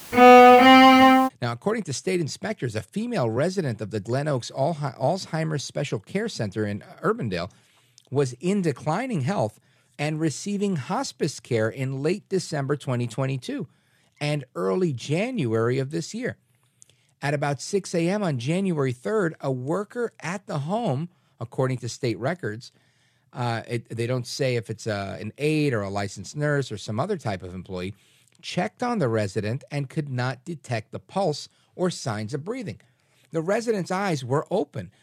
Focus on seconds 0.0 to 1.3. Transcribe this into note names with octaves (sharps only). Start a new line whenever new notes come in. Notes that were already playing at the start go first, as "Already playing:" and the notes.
B3
C4